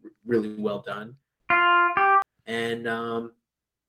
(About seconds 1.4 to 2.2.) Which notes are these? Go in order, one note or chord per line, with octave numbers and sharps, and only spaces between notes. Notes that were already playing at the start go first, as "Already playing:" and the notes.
F4
G4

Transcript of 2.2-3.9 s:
and um,